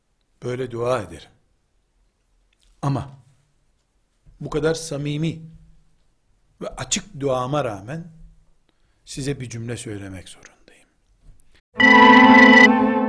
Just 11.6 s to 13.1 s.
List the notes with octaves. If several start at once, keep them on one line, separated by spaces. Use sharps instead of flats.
A3 B3 C4 A4 B5